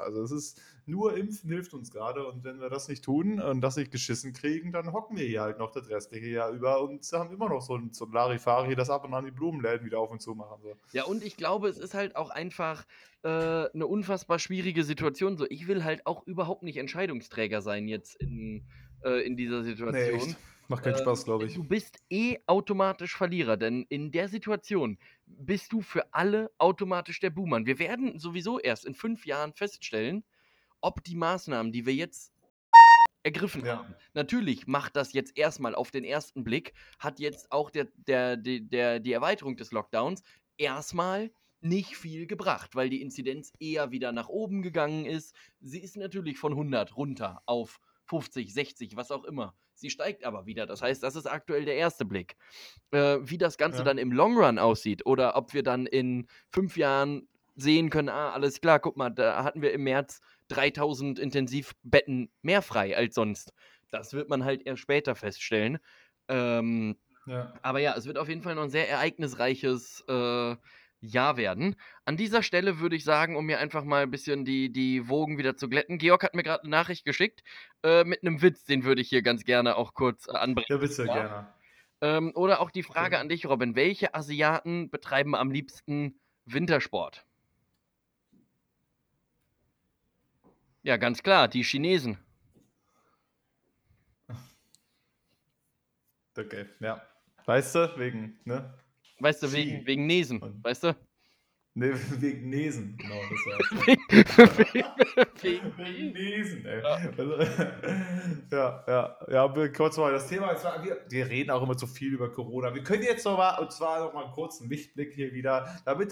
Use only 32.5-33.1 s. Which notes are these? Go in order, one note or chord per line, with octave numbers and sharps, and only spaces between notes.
A#5